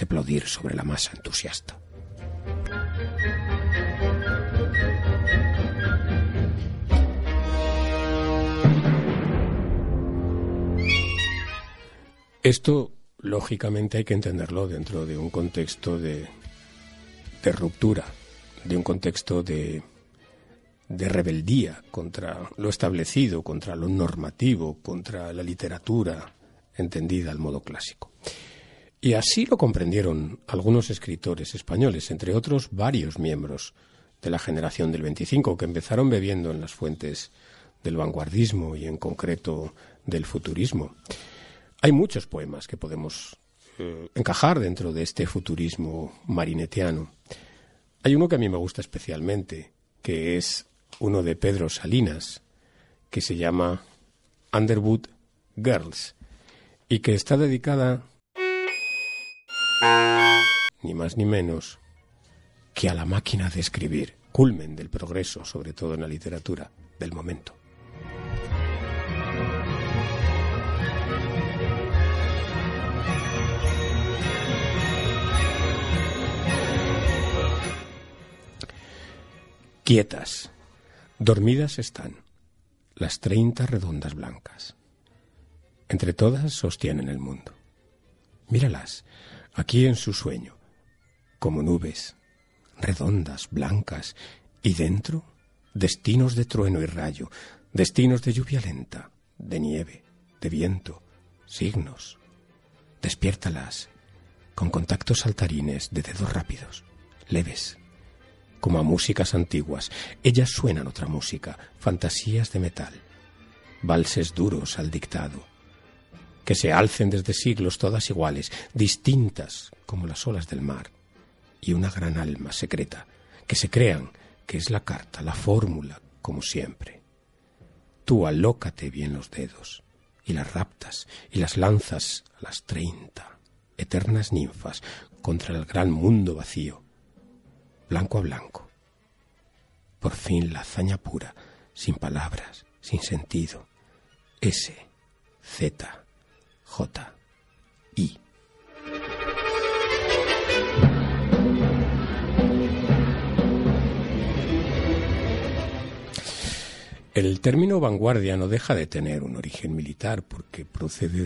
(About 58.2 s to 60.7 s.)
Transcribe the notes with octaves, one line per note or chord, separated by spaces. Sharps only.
F#4
D#7
F6
A#2
C#6 G6